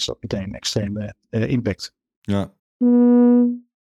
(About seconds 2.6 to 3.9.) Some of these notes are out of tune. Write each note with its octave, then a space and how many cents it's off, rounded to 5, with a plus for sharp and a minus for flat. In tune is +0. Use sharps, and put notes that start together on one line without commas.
B3 -30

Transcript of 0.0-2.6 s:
dat meteen een extreme impact. Ja,